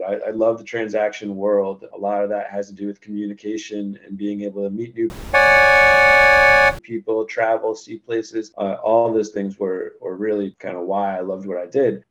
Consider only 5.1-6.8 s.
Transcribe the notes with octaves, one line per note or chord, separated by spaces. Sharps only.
C#5 D5 F#5 G#5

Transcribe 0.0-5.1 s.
I, I love the transaction world. A lot of that has to do with communication and being able to meet new